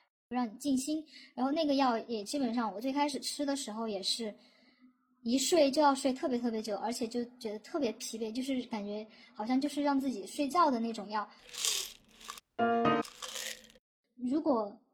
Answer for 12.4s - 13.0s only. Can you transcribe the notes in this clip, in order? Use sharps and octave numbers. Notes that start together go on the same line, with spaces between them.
A#3 F4 F5
D3 D#4 D#5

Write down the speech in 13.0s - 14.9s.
如果